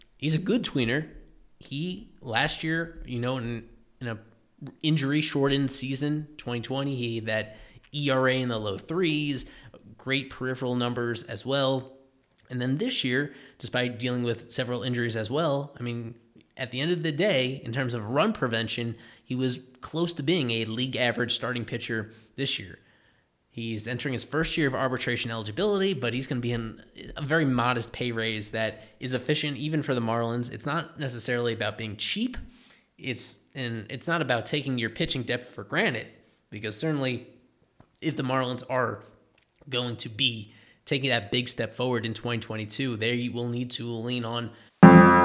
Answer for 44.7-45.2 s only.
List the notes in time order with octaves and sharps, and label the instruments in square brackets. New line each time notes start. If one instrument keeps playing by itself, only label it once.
[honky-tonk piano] F2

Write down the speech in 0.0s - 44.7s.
He's a good tweener. He last year, you know, in, in a injury shortened season, 2020, he that ERA in the low threes, great peripheral numbers as well. And then this year, despite dealing with several injuries as well, I mean, at the end of the day, in terms of run prevention, he was close to being a league average starting pitcher this year. He's entering his first year of arbitration eligibility, but he's going to be in a very modest pay raise that is efficient even for the Marlins. It's not necessarily about being cheap. It's and it's not about taking your pitching depth for granted because certainly if the Marlins are going to be taking that big step forward in 2022, they will need to lean on